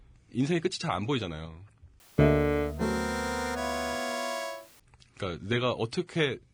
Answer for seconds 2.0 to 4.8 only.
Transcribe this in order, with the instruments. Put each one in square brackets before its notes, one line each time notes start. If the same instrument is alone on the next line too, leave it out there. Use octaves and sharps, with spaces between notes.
[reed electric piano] D2 [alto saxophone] D3 [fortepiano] A#3 D#5 E5
[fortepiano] F#3 A3 [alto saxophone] B3 [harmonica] C4 A#4
[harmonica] E4 F4 C#5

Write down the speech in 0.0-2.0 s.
인생의 끝이 잘 안 보이잖아요.